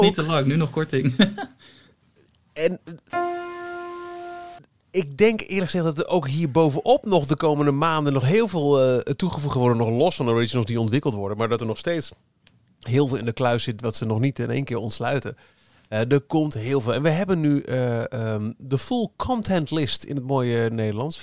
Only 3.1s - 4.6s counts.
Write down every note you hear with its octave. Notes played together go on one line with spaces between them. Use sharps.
F4